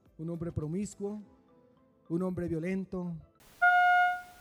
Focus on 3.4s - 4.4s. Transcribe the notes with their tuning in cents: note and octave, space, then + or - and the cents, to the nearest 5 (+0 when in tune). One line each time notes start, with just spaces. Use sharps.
F5 +45